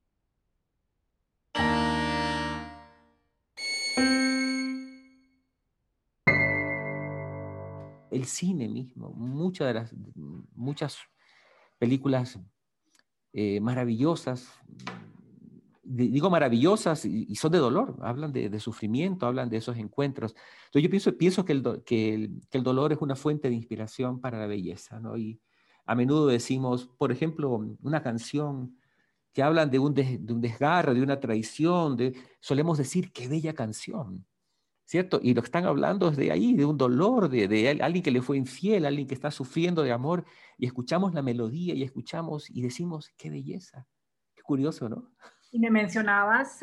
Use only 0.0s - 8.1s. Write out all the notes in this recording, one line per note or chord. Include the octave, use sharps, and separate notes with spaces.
D#2 A#3 D4 A#6 F#7
C#7
C4
G1 B6 C7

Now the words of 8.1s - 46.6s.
el cine mismo, muchas de las, muchas películas eh, maravillosas, digo maravillosas y, son de dolor, hablan de, sufrimiento, hablan de esos encuentros. Entonces yo pienso, pienso que, el, que, el, dolor es una fuente de inspiración para la belleza, ¿no? Y a menudo decimos, por ejemplo, una canción que hablan de un, de, de un desgarro, de una traición, de, solemos decir, qué bella canción. ¿cierto? Y lo que están hablando es de ahí, de un dolor, de, de, alguien que le fue infiel, alguien que está sufriendo de amor, y escuchamos la melodía y escuchamos y decimos, qué belleza, qué curioso, ¿no? Y me mencionabas